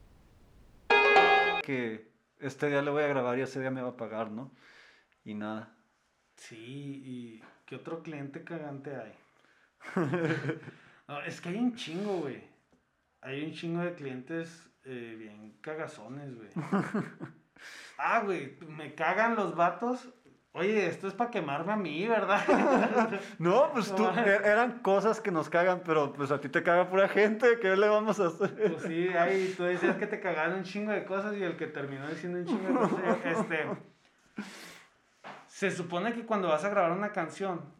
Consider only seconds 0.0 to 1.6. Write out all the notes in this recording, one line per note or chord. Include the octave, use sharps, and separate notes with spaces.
G#4 A#4
C#5
F3 G4